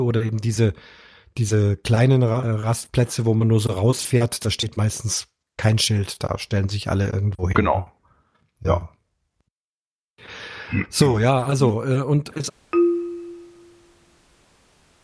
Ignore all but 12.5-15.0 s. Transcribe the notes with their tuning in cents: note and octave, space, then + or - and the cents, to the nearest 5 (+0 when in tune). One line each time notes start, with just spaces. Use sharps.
F4 -20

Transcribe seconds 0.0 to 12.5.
oder eben diese, diese kleinen Rastplätze, wo man nur so rausfährt, da steht meistens kein Schild, da stellen sich alle irgendwo hin. Genau. Ja. So, ja, also, äh, und ist